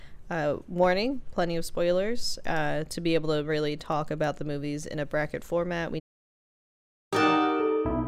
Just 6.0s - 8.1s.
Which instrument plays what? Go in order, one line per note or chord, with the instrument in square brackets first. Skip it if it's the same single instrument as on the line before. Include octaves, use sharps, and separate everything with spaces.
[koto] D#4 D5 A5 [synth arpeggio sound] G4 A#4 F#5
[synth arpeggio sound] A4
B1 E4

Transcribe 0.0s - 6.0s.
Uh, warning, plenty of spoilers. Uh, to be able to really talk about the movies in a bracket format, we